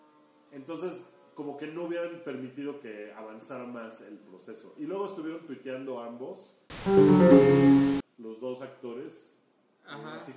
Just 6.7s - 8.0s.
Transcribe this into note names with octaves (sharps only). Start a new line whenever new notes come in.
G3
D3
F#3
F3
C#3